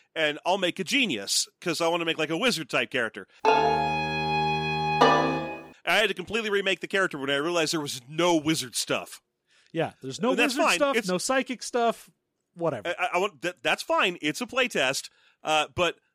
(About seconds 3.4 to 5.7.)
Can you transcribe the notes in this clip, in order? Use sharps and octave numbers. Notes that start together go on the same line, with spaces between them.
D#2 A4 F5 G#5
C4 E4 D5